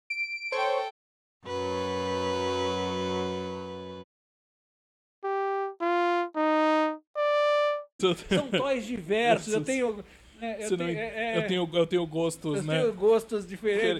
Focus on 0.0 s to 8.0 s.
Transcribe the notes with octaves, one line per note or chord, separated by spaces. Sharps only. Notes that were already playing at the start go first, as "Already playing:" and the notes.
D7
A4 C5 C#5 G5 C#6
F#2 F#3 B4
G4
F4
D#4
D5